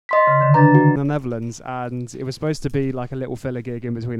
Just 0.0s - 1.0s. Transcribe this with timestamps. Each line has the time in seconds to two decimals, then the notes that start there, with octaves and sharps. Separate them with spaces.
0.09 D#5 C6 B6
0.27 C#3
0.41 D3 D#3
0.54 D#3 D4 B4 A#5 A6
0.75 F#4